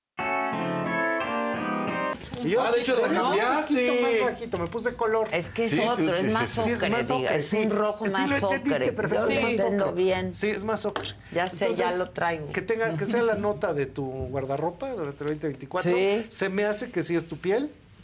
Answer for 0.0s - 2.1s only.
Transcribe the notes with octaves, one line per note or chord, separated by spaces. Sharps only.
A3 C#4 F#4 A4
C#3 F3 A3 C4 D#4
C4 E4 A4 C#5
A#3 D4 G4 C5
F3 G#3 B3 D#4 G4
G3 C4 D#4 G4 C5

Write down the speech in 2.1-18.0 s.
el yo Ah, de hecho, te más cambiaste. bajito, más bajito, me puse color. Es que es otro, es más ocre, diga, es un rojo Sí, más entendiste, ocre. es lo más entiendo ocre. bien. Sí, es más ocre. Ya sé, ya lo traigo. Que tenga, que sea la nota de tu guardarropa durante el 2024. Sí. Se me hace que sí es tu piel.